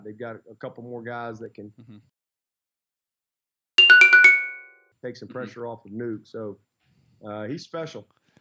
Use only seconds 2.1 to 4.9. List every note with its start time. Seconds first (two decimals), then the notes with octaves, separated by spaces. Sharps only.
3.78 F7
3.90 F#6
4.01 D7
4.13 F#6
4.24 C#7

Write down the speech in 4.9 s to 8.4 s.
take some mm-hmm. pressure mm-hmm. off of Nuke. So uh, he's special.